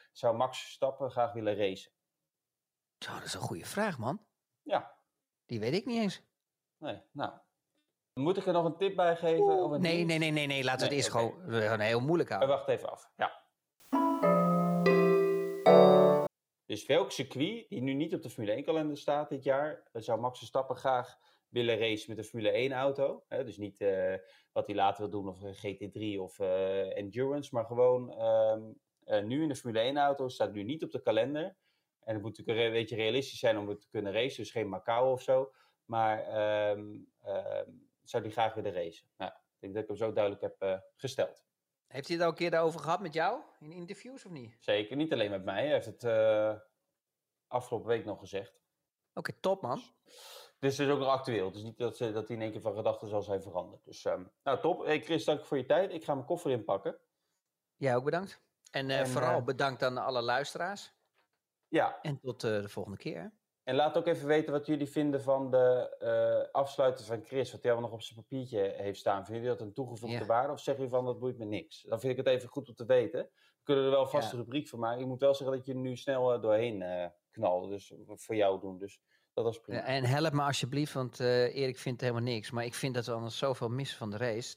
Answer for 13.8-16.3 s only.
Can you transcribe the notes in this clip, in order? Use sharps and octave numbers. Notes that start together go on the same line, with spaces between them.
C#4 E4 B5
F3 G#4 D5 E5
E4 G4 C5
D3 F#3 G4 B4 E5 F#5